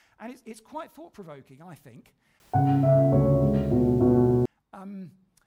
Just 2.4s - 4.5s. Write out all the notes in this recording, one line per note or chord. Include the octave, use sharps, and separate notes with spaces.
C#3 F#5
C#3 E5
D2 C#5
G#3
B2
B2